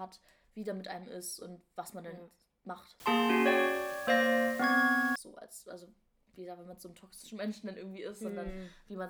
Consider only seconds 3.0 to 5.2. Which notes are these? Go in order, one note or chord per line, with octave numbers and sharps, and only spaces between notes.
A#3 G#4 A5 C6
C#4 F#4
C#5 D5 G5
A#3 C5 D5 F5 A#6
B3 C4 C#6 G#6